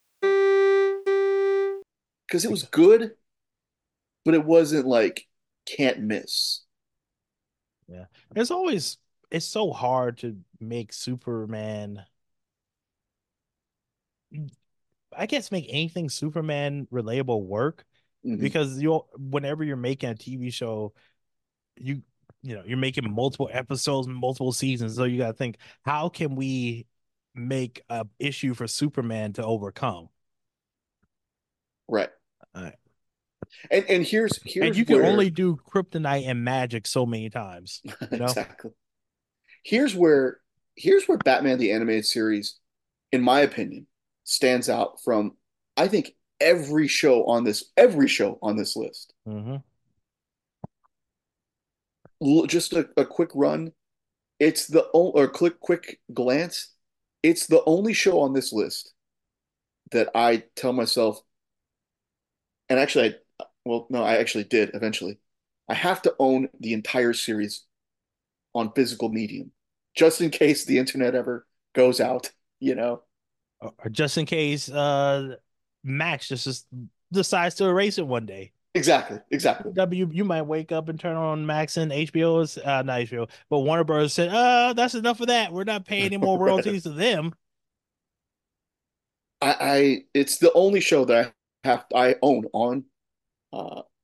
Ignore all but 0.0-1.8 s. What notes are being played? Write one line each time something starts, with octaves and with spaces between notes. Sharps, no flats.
G4
G4